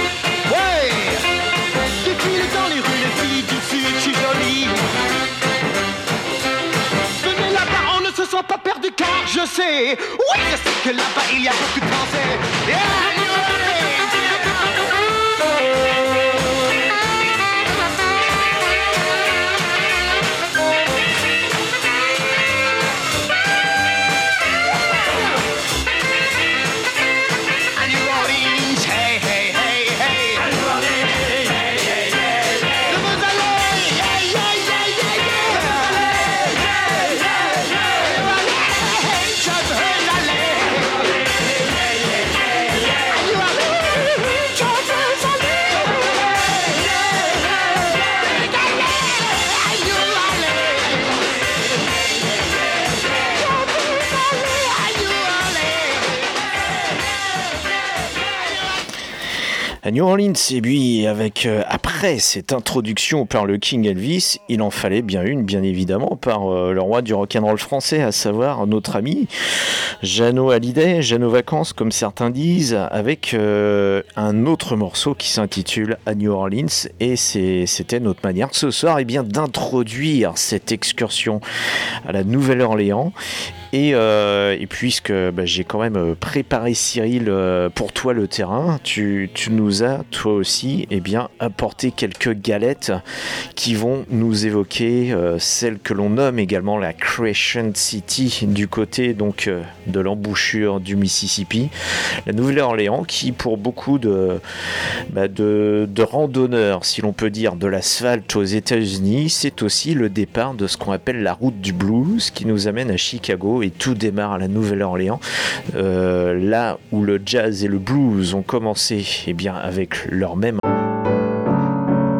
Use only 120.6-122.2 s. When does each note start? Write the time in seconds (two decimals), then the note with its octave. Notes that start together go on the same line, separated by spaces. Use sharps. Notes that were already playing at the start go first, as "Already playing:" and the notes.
120.63 A2 G3 D4 A4
121.05 A2 G3 D4 B4
121.46 C#3 F#3 A3 D4
121.88 C#3 F#3 A3 D4